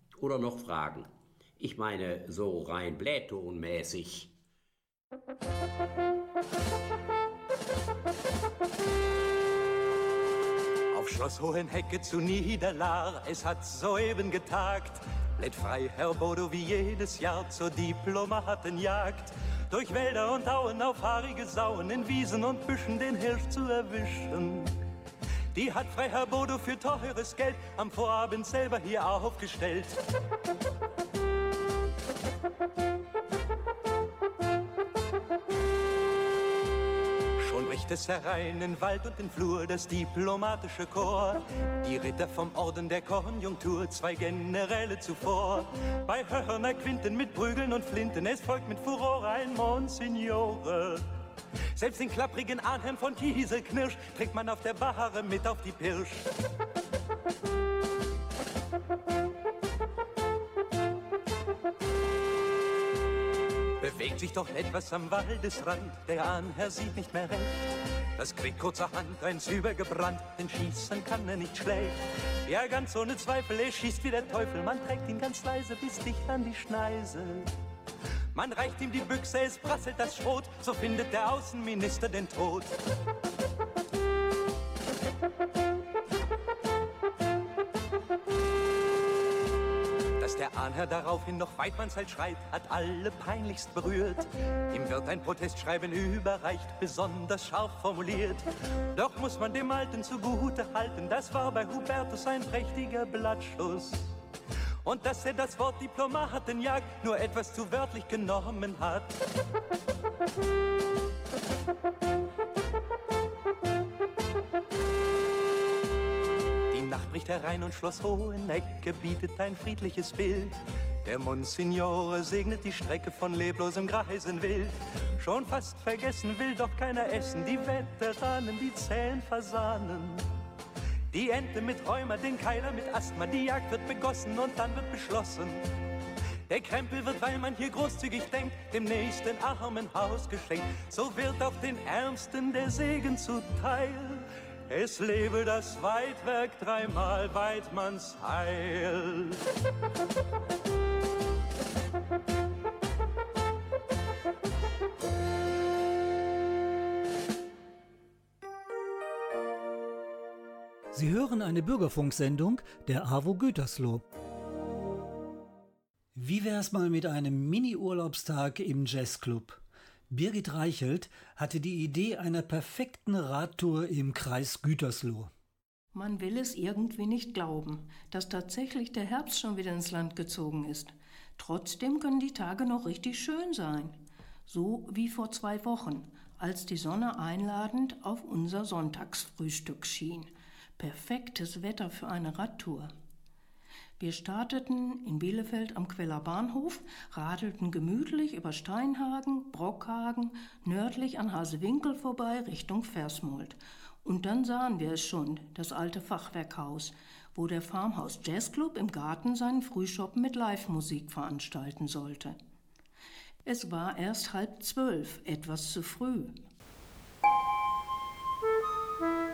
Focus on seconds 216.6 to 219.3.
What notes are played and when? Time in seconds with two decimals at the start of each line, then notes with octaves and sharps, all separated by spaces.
217.24 G#5 C6
218.42 A4
218.62 D#6
219.00 E4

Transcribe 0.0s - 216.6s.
Oder noch Fragen? Ich meine, so rein blähtonmäßig. Auf Schloss Hohenhecke zu Niederlar, es hat soeben getagt. Lädt frei Herr Bodo wie jedes Jahr zur Diplomatenjagd. Durch Wälder und Auen auf haarige Sauen, in Wiesen und Büschen den Hirsch zu erwischen. Die hat frei Herr Bodo für teures Geld am Vorabend selber hier aufgestellt. Schon bricht es herein in Wald und in Flur, das diplomatische Chor. Die Ritter vom Orden der Konjunktur, zwei Generäle zuvor. Bei Hörner Quinten mit Prügeln und Flinten, es folgt mit Furore ein Monsignore. Selbst den klapprigen Arnhem von Kieselknirsch trägt man auf der Bahre mit auf die Pirsch. Bewegt sich doch etwas am Waldesrand, der Ahnherr sieht nicht mehr recht. Das kriegt kurzerhand eins übergebrannt, denn schießen kann er nicht schlecht. Ja, ganz ohne Zweifel, er schießt wie der Teufel, man trägt ihn ganz leise bis dicht an die Schneise. Man reicht ihm die Büchse, es prasselt das Schrot, so findet der Außenminister den Tod. Dass der Ahnherr daraufhin noch Weidmannshalt schreit, hat alle peinlichst berührt. Ihm wird ein Protestschreiben überreicht, besonders scharf formuliert. Doch muss man dem Alten zugute halten, das war bei Hubertus ein prächtiger Blattschuss. Und dass er das Wort Diplomatenjagd nur etwas zu wörtlich genommen hat. Herein und Schloss Hohenecke bietet ein friedliches Bild. Der Monsignore segnet die Strecke von leblosem Greisenwild. Schon fast vergessen will doch keiner essen, die Veteranen, die zähen Fasanen. Die Ente mit Rheuma, den Keiler mit Asthma, die Jagd wird begossen und dann wird beschlossen. Der Krempel wird, weil man hier großzügig denkt, dem nächsten armen Haus geschenkt. So wird auch den Ärmsten der Segen zuteil. Es lebe das Weidwerk dreimal Weidmanns Heil. Sie hören eine Bürgerfunksendung der AWO Gütersloh. Wie wär's mal mit einem Mini-Urlaubstag im Jazzclub? Birgit Reichelt hatte die Idee einer perfekten Radtour im Kreis Gütersloh. Man will es irgendwie nicht glauben, dass tatsächlich der Herbst schon wieder ins Land gezogen ist. Trotzdem können die Tage noch richtig schön sein. So wie vor zwei Wochen, als die Sonne einladend auf unser Sonntagsfrühstück schien. Perfektes Wetter für eine Radtour. Wir starteten in Bielefeld am Queller Bahnhof, radelten gemütlich über Steinhagen, Brockhagen, nördlich an Hasewinkel vorbei Richtung Versmold. Und dann sahen wir es schon, das alte Fachwerkhaus, wo der Farmhaus Jazzclub im Garten seinen Frühschoppen mit Live-Musik veranstalten sollte. Es war erst halb zwölf, etwas zu früh.